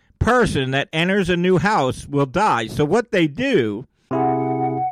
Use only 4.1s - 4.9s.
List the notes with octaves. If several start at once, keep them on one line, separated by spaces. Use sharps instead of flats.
C3 E4 G#4 F#5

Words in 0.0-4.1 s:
person that enters a new house will die. So what they do,